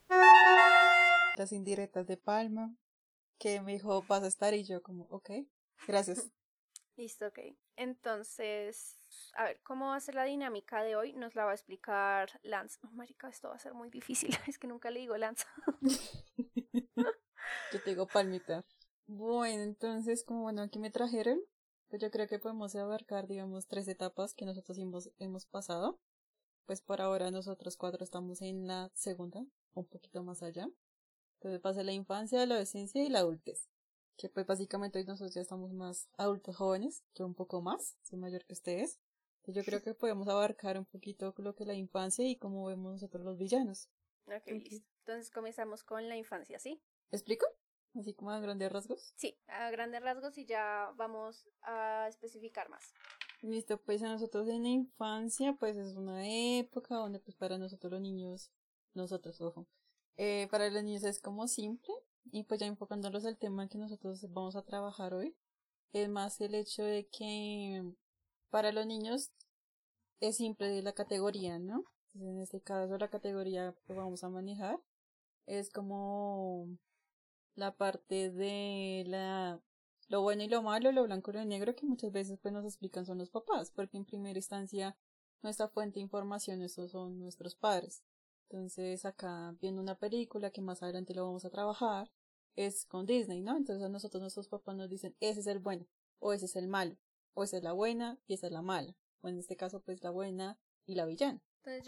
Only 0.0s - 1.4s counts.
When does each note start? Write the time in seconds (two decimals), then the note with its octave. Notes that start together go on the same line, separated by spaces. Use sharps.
0.11 F#4
0.22 A5
0.34 A#5
0.45 F#4
0.57 F5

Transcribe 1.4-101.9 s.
las indirectas de Palma, que me dijo vas a estar y yo como, ok, gracias. Listo, ok. Entonces, a ver, ¿cómo va a ser la dinámica de hoy? Nos la va a explicar Lance. Oh, marica, esto va a ser muy difícil. Es que nunca le digo Lance. Yo te digo palmita. Bueno, entonces, como bueno, aquí me trajeron, pues yo creo que podemos abarcar, digamos, tres etapas que nosotros hemos, hemos pasado. Pues por ahora nosotros cuatro estamos en la segunda, un poquito más allá. Entonces pasa la infancia, la adolescencia y la adultez. Que pues básicamente hoy nosotros ya estamos más adultos jóvenes, yo un poco más, soy mayor que ustedes. Entonces yo creo que podemos abarcar un poquito lo que es la infancia y cómo vemos nosotros los villanos. Ok, listo. Entonces comenzamos con la infancia, ¿sí? ¿Me explico? Así como a grandes rasgos. Sí, a grandes rasgos y ya vamos a especificar más. Listo, pues a nosotros en la infancia, pues es una época donde pues para nosotros los niños, nosotros, ojo, eh, para los niños es como simple y pues ya enfocándolos al tema que nosotros vamos a trabajar hoy, es más el hecho de que para los niños es simple la categoría, ¿no? Entonces, en este caso la categoría que vamos a manejar es como la parte de la lo bueno y lo malo, lo blanco y lo negro que muchas veces pues nos explican son los papás, porque en primera instancia nuestra fuente de información estos son nuestros padres. Entonces acá viendo una película que más adelante lo vamos a trabajar es con Disney, ¿no? Entonces a nosotros nuestros papás nos dicen ese es el bueno o ese es el malo o esa es la buena y esa es la mala o en este caso pues la buena y la villana. Entonces